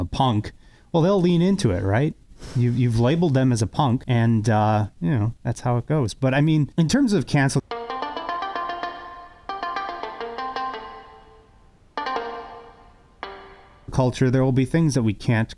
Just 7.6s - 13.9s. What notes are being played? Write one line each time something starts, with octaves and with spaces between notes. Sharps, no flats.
A#3
C4
D4
E4
F4
G4
F4
F4
F4
G4
F4
G4
F4
A3
A#3
C4
C4
A3
D4
C4
A#3
G3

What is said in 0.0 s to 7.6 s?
a punk, well, they'll lean into it, right? You, you've labeled them as a punk, and uh, you know that's how it goes. But I mean, in terms of cancel